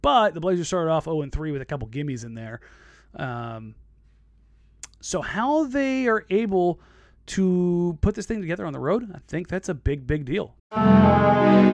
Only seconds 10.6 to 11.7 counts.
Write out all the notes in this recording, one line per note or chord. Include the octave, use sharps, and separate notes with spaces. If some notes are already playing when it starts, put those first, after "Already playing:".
F2 C3 D#3 G3 A3 B3
G#3
G3 B3 D#4 F#4 B4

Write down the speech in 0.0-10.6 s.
But the Blazers started off 0 3 with a couple gimmies in there. Um, so how they are able to put this thing together on the road, I think that's a big, big deal.